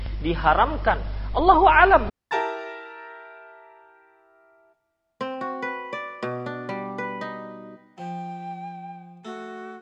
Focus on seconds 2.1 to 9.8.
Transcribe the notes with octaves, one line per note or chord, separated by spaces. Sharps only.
E4 G4 A#4 A5 A#5 A6
C4
F#4
B4
D5
B2
D4
G3
B4
D#4
F3 G5
A3 F#4